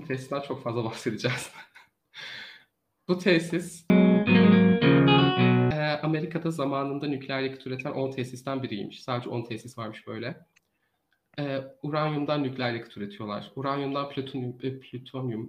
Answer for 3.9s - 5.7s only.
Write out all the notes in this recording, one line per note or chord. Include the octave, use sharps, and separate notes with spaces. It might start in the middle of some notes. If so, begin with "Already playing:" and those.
Already playing: B1 B2 F#3 G#3
G#2 F#3 B3
A#3
G#3
A#3
D#2 C#3 F3 A#3
G#4
F#4
B1 B2 F#3